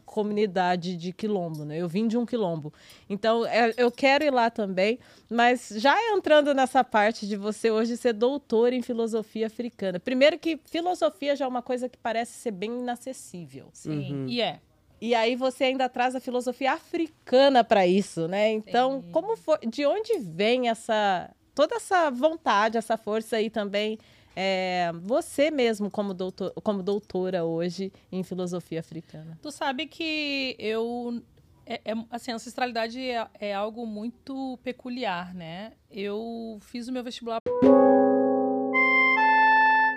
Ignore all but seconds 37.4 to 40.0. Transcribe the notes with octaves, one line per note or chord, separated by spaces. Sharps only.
B4
C4 G#4 C#5
C6
A5